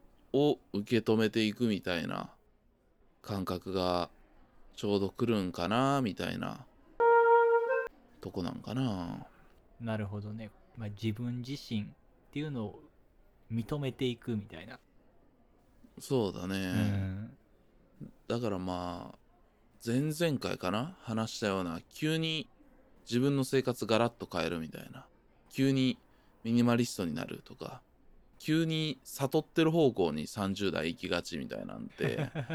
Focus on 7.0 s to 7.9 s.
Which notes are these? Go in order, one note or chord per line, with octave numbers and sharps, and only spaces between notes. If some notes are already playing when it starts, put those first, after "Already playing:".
Already playing: A#4
A#4
C5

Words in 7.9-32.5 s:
とこなんかな。なるほどね。まあ、自分自身っていうのを認めていくみたいな。そうだうね。ん。だからまあ、前々回かな？話したような、急に自分の生活ガラッと変えるみたいな。急にミニマリストになるとか、急に悟ってる方向に30代行きがちみたいなんて、